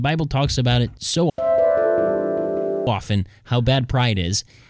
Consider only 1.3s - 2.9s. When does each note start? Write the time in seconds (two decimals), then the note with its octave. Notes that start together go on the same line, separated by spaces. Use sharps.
1.38 C5 E5
1.58 B4 D5
1.77 F4 A4
1.98 E3 G3 B3 D4 E4 G4
2.37 E4 G4
2.57 E4 G4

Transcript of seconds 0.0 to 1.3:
Bible talks about it so